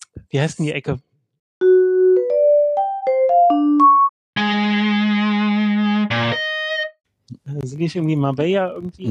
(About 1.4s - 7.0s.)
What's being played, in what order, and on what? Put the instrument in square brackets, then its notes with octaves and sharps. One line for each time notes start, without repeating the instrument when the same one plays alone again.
[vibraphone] F#4
B4
D5
G5
C5
F5
D4
C#6
[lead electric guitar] G#3
A#2
D#5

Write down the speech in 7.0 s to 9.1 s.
Äh, Sind nicht irgendwie Marbella irgendwie?